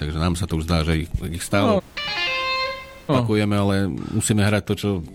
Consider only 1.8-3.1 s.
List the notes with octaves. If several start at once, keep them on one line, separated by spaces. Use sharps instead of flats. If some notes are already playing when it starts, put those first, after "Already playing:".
D5
G#4
F4
C5